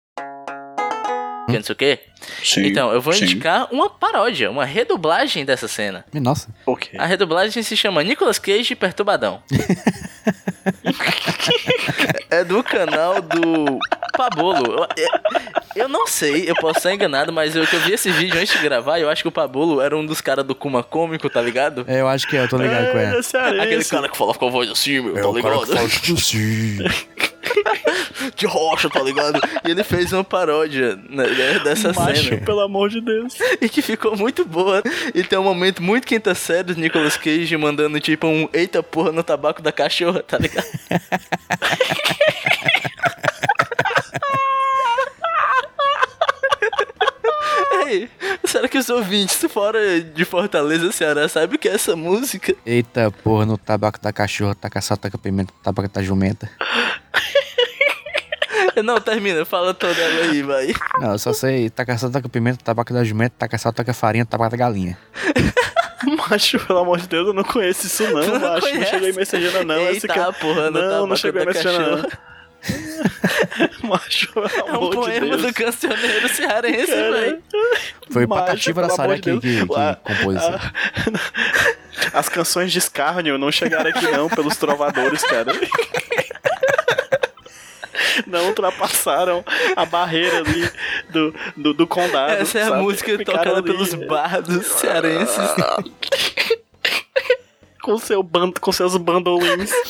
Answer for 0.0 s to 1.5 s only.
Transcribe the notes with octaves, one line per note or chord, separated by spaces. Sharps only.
C#3
C#3
B3 G#4
A4
B3 G#4